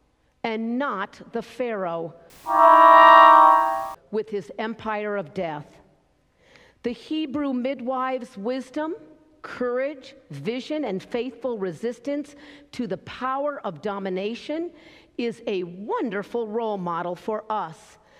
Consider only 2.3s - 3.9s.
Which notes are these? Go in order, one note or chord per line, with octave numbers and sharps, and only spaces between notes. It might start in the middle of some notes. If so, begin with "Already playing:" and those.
D#4 E4 G5 A#5 C#6 D6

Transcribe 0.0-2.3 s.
and not the Pharaoh